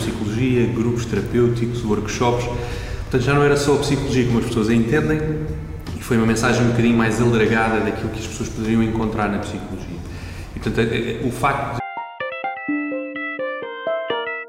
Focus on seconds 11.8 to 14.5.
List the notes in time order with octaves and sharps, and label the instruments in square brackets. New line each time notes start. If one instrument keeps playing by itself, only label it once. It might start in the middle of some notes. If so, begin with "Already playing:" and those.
Already playing: [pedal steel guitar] F5 [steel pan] G5
[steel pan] A#5
[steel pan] C5 [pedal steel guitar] D5
[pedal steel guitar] E5
[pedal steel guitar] F5 [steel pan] G5
[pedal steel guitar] E5
[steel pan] D4
C5
[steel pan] D4 [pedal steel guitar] E5
[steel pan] C5 [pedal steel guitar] D5
[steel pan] A#4 [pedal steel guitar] C5
[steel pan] E5
[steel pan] A#4 [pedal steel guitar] D5
[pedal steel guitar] E5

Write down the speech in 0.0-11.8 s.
psicologia, grupos terapêuticos, workshops. Portanto, já não era só a psicologia como as pessoas a entendem, e foi uma mensagem um bocadinho mais alargada daquilo que as pessoas poderiam encontrar na psicologia. E, portanto, é, o facto